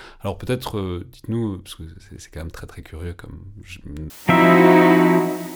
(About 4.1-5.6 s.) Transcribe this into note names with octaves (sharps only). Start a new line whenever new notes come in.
F3 C4 D#4 E4 F#4 E5